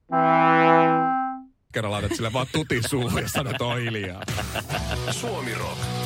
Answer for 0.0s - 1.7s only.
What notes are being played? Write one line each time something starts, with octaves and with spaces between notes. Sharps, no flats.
E3 C4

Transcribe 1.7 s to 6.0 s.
kerran laitat sille vaan tutin suuhun ja sanot, että on hiljaa. Suomi Rock.